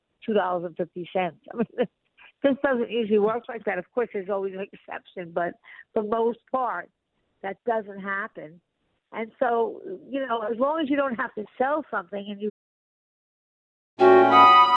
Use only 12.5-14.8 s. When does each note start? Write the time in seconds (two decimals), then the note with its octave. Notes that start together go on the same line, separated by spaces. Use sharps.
13.99 A#2 A3 C#4 F#4 G5
14.31 F#5 B5 D#6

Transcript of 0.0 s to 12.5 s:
two dollars and fifty cents. I mean, this, this doesn't usually work like that. Of course, there's always an exception, but for most part, that doesn't happen. And so, you know, as long as you don't have to sell something and you